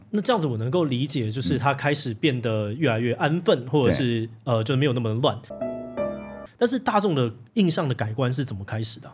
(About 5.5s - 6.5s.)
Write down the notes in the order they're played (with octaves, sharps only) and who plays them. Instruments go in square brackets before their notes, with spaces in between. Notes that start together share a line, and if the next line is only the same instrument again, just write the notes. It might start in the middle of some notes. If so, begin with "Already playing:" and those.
Already playing: [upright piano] C#2 D5 E5
B2 E5
C#2 D5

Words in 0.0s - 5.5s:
那这样子我能够理解，就是他开始变得越来越安分，嗯、或者是呃，就没有那么乱。